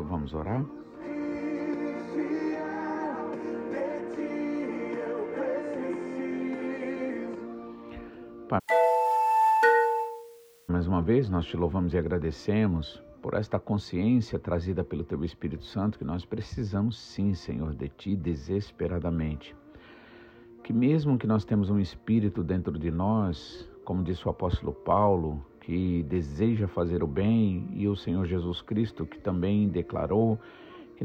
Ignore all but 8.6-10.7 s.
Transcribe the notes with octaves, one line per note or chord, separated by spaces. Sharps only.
B4 E5 A5 B6
A#4 F#6 A#6